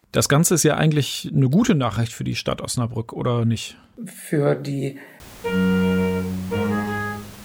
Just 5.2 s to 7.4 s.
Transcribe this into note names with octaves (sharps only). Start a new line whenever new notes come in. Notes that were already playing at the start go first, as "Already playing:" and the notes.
F#2 A#4
G#2 A#4
G#4
G#4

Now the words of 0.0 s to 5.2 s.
Das Ganze ist ja eigentlich eine gute Nachricht für die Stadt Osnabrück, oder nicht? Für die